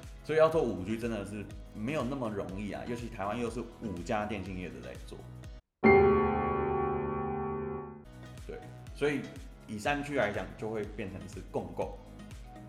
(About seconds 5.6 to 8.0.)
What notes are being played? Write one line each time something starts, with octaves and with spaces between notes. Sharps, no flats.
E1 D2 G4 C7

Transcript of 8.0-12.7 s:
对，所以以山区来讲就会变成是共购，